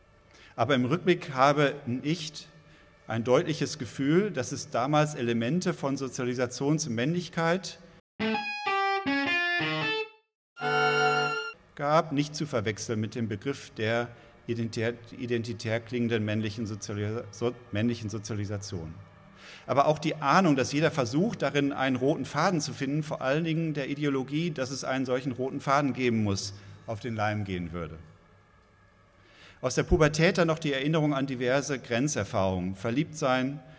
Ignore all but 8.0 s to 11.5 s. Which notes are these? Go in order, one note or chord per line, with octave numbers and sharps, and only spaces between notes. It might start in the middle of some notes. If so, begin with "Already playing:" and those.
A3
G#5
G4
C#4
F4
D#3
A4
D3 B3 A4 F#5 F6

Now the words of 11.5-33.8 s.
gab, nicht zu verwechseln mit dem Begriff der identitär, identitär klingenden männlichen, Sozialis männlichen Sozialisation aber auch die Ahnung, dass jeder versucht, darin einen roten Faden zu finden, vor allen Dingen der Ideologie, dass es einen solchen roten Faden geben muss, auf den Leim gehen würde. Aus der Pubertät dann noch die Erinnerung an diverse Grenzerfahrungen, verliebt sein,